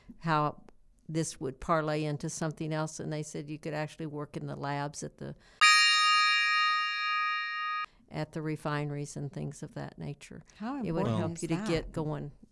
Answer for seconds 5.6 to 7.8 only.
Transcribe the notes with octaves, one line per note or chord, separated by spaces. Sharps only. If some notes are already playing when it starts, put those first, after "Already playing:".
D#6 G#6 A#6 D7 D#7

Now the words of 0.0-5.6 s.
how this would parlay into something else, and they said you could actually work in the labs at the